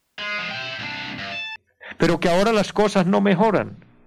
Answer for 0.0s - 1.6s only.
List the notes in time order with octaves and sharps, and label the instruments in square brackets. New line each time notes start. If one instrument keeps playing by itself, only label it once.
[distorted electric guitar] G#3
F3 G#3
E5 G5
C2 D4
G2
A5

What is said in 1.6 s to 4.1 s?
Pero que ahora las cosas no mejoran.